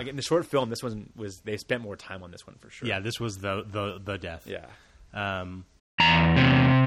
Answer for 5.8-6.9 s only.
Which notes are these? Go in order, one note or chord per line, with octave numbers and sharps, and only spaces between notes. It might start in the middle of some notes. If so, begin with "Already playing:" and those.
E2 A#5
C3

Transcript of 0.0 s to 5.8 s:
like in the short film this one was they spent more time on this one for sure. Yeah, this was the the the death. Yeah. Um,